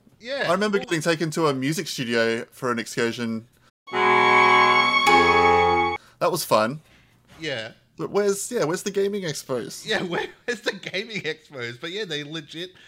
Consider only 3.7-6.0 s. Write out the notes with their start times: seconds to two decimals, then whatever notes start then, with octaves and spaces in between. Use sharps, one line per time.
3.94 B2 F#3 G#3 C#6
5.07 F2 G#4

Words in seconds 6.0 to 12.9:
That was fun. Yeah. But where's yeah? Where's the gaming expos? Yeah, where, where's the gaming expos? But yeah, they legit